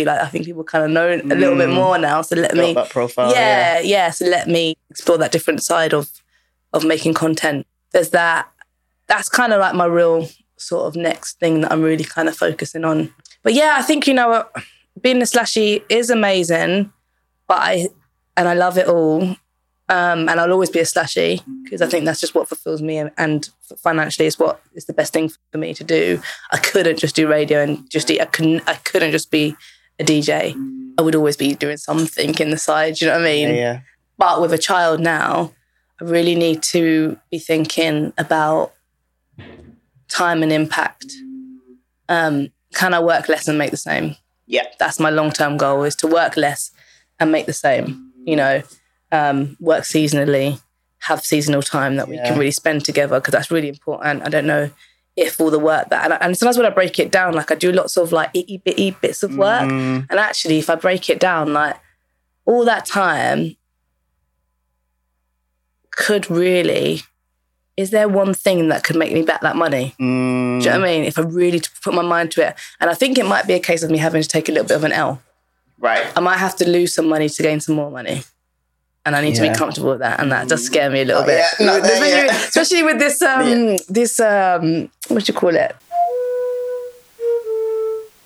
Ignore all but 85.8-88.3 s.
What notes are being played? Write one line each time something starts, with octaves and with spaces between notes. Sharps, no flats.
F5
B4
A#4
A4